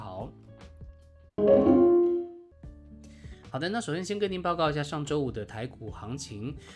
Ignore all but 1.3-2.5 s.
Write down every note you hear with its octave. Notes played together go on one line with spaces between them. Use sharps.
G#3
C#5
C4
F4